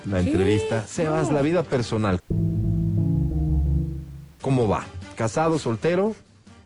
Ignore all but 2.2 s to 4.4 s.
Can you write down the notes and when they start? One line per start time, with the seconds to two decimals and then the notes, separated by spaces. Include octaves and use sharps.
2.30 G#2 E3
2.48 A1
2.64 G#2 E3
2.81 G#2
2.97 C#3 E3
3.15 C#2
3.31 C#2 D#3
3.49 C#2
3.65 C#3 E3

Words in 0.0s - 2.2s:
la entrevista. Sebas, la vida personal,